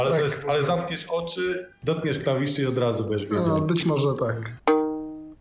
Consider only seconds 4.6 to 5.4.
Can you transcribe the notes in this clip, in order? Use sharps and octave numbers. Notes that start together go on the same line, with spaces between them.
D#3